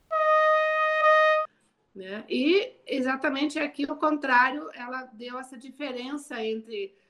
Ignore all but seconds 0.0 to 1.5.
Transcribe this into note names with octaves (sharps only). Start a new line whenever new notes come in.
D#5
D#5